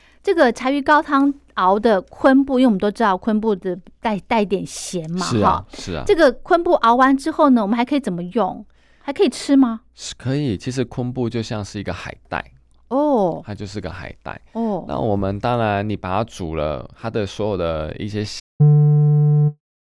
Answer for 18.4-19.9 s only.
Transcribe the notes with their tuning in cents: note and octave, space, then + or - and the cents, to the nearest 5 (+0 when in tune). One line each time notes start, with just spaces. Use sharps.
D3 +20